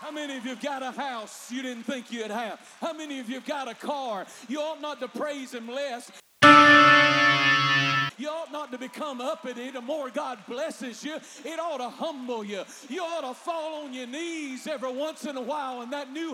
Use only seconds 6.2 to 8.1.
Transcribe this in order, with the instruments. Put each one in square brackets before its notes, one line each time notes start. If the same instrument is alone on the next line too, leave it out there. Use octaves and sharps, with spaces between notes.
[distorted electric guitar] C#3 [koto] D4 [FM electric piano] E6 A6